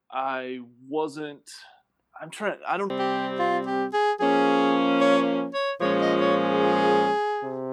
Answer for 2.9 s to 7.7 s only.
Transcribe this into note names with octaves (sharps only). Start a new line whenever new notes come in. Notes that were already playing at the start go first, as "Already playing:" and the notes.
Already playing: C3 G3 C4
G4
F4
G4
G#4
F3 A#3 C#4 G#4
C#5
C#5
A#2 F3 G#3 C#4 C#5
D#5
C#5
G#4
C3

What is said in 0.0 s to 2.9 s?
I wasn't. I'm trying. I don't